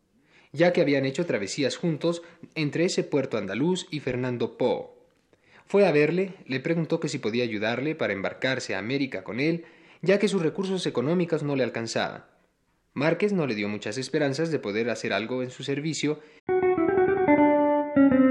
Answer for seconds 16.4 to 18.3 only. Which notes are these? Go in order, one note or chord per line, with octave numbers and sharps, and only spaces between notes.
F#4
F#4
E4
G4
F#4
G4
F#4
D4
D4
C#4
C4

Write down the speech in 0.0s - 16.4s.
ya que habían hecho travesías juntos entre ese puerto andaluz y Fernando Po. Fue a verle, le preguntó que si podía ayudarle para embarcarse a América con él, ya que sus recursos económicos no le alcanzaban. Márquez no le dio muchas esperanzas de poder hacer algo en su servicio,